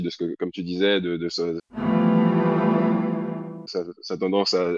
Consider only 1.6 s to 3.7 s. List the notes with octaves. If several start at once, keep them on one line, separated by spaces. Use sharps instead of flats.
E3 F3 G3 A3 B3